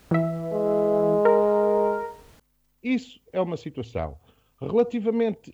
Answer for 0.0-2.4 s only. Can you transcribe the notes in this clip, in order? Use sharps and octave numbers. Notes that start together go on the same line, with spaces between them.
E3 E5
G#3
A#4